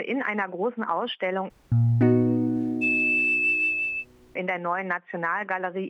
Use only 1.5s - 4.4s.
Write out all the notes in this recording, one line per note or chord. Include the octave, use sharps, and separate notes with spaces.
A#2
B3 D#4 F#4
E7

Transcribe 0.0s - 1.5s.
in einer großen Ausstellung